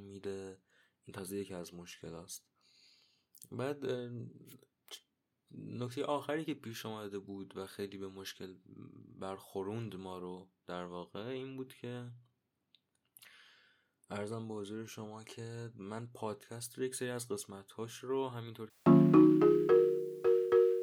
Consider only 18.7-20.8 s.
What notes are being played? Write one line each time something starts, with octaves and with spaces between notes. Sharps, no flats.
D#3 F#3 A#3 C#4 F4
D#4 F#4
F4 G#4
F#4 A#4
F#4 A#4
F#4 A#4